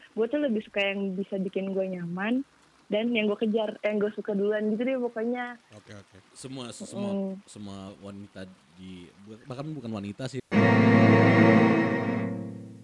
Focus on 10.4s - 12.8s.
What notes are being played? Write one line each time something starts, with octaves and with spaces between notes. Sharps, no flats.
A2 C3 E3 F#3 A#3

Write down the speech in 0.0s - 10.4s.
gue tuh lebih suka yang bisa bikin gue nyaman dan yang gue kejar yang gue suka duluan gitu deh pokoknya oke oke. Semua semua Mm. semua wanita di bahkan bukan wanita sih